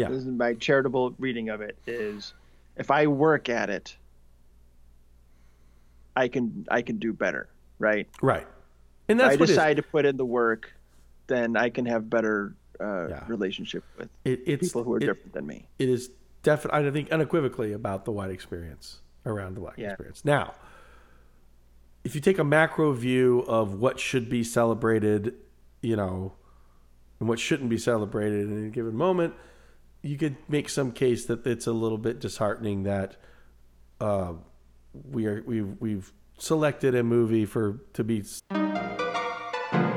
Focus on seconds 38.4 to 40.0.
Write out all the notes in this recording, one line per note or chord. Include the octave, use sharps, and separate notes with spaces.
G3 D#4
A#1 F5
B4 D6
F5 A#5 C#6 D6 F6 C#7
B4 A5
B2 D3 F3 G#3 A#3 B3